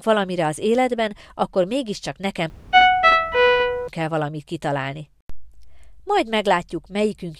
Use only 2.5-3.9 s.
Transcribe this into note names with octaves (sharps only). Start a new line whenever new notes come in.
F#5
E5
B4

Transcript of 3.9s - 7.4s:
kell valamit kitalálni. Majd meglátjuk, melyikünk